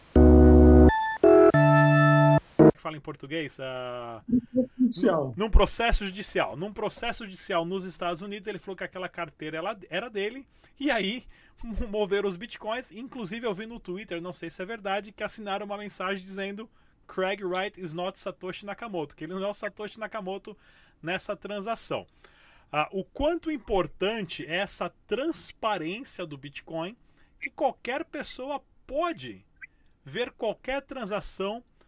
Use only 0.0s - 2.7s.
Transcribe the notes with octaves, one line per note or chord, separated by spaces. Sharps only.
D2 B3 D#4 F#4
A5
E4 F#4 G#4 E5
D3 E5 A5
D#3 A3 D#4 E4 F#4 A#4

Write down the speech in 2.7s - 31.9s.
que fala em português? Uh, judicial. Num, num, processo judicial. Num processo judicial nos Estados Unidos, ele falou que aquela carteira ela, era dele. E aí, moveram os bitcoins. Inclusive, eu vi no Twitter, não sei se é verdade, que assinaram uma mensagem dizendo Craig Wright is not Satoshi Nakamoto. Que ele não é o Satoshi Nakamoto nessa transação. Uh, o quanto importante é essa transparência do Bitcoin que qualquer pessoa pode ver qualquer transação